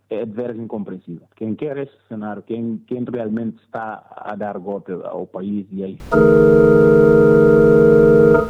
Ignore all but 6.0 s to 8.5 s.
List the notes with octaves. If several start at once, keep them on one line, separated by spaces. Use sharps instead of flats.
D3 E3 A3 D#4 G#4 A#4